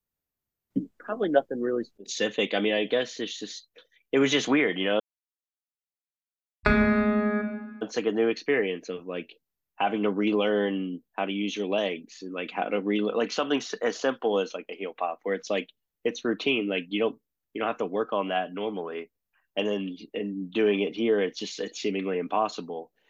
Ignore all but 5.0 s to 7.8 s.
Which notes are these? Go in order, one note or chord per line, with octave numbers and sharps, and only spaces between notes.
G#3 A3 B3